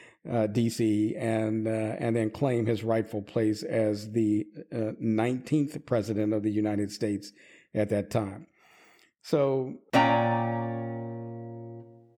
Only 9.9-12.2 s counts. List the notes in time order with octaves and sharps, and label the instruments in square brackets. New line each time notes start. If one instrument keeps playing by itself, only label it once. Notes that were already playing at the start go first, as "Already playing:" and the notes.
[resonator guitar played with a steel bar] A#2 C#4 D5 G5 A#5